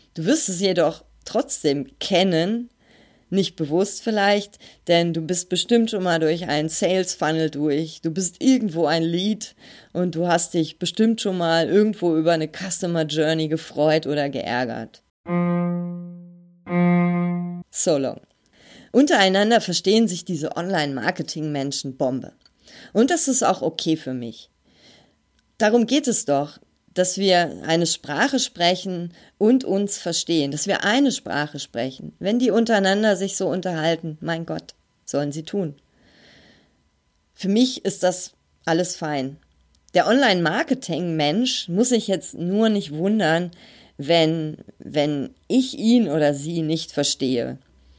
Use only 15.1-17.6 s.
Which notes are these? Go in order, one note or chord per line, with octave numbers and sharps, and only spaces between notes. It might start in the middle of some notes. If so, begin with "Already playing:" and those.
F3
F3